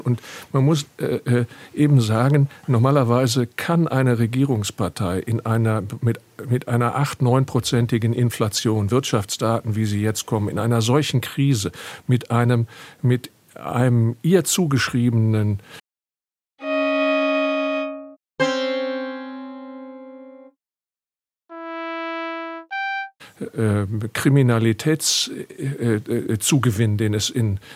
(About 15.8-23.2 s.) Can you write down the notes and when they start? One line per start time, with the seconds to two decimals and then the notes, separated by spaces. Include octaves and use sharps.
16.64 C#4 D#5
18.40 C4 C#4 C5
21.52 E4
22.72 G5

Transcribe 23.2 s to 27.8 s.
äh, Kriminalitätszugewinn, äh, den es in,